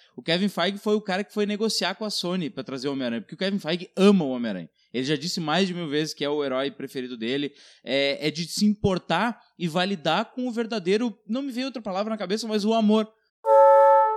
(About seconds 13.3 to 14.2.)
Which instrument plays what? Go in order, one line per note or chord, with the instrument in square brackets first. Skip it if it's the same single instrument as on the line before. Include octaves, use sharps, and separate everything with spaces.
[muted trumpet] A4 [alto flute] C#5